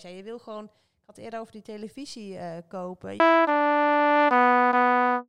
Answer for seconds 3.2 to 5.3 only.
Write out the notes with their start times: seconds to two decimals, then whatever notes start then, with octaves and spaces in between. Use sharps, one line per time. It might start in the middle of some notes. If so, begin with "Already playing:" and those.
Already playing: E4
3.47 D4
4.31 B3
4.73 B3